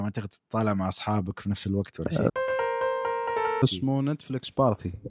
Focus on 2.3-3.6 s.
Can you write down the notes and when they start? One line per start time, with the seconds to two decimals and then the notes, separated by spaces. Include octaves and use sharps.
2.36 C5
2.48 C5
2.59 A#4
2.81 C5
3.05 A#4
3.27 A#4
3.36 A4
3.45 A#4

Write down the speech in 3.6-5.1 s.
اسمه نتفلكس party